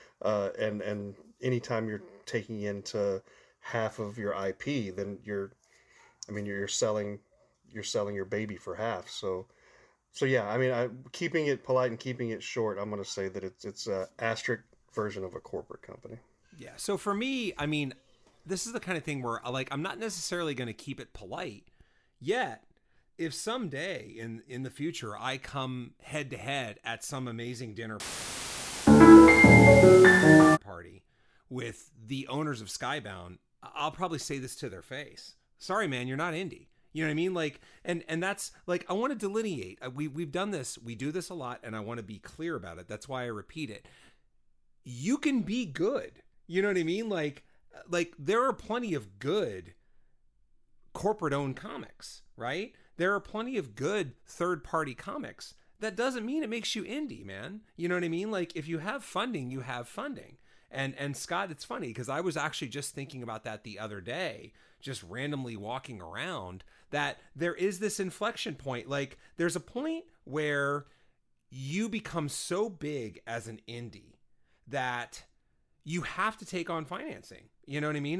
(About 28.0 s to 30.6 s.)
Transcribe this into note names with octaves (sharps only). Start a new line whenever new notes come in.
D2
E4
B4
C7
D#1
C#5
F#3
A6
D#3
D6